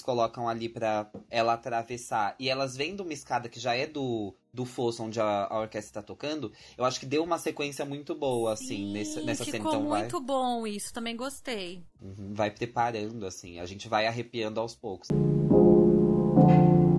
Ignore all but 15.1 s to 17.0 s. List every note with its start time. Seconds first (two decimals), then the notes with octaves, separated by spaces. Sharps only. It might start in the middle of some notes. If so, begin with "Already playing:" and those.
Already playing: D2 D3 F3 G#3
15.50 D2 D3 F3 G#3
16.36 F2 D3 F3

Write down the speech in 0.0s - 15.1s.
colocam ali para ela atravessar e elas vendo uma escada que já é do, do fosso onde a, a orquestra tá tocando, eu acho que deu uma sequência muito boa, assim, Sim, nessa, nessa cena. Ficou então muito vai... bom isso, também gostei. Uhum, vai preparando, assim, a gente vai arrepiando aos poucos.